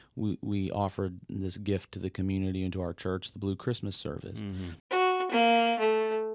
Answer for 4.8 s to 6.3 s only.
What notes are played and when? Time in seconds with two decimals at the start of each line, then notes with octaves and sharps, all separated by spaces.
4.91 F#4
5.31 A#3
5.79 A3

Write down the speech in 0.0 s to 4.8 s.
we, we offered this gift to the community and to our church, the Blue Christmas service, mm-hmm.